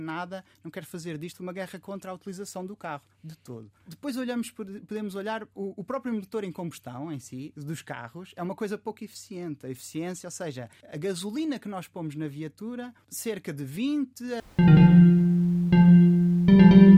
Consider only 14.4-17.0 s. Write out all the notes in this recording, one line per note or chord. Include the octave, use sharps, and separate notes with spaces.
F3
D#3
F3
F3
G3
F3
G3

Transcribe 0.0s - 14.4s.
nada, não quero fazer disto uma guerra contra a utilização do carro, de todo. Depois olhamos, podemos olhar o, o próprio motor em combustão em si, dos carros, é uma coisa pouco eficiente. A eficiência, ou seja, a gasolina que nós pomos na viatura, cerca de 20